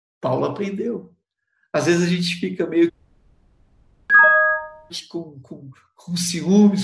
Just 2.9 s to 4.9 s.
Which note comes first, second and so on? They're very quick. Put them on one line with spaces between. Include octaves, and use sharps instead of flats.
G#6 D#6 A#5 D#5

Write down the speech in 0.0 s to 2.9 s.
Paulo aprendeu. Às vezes a gente fica meio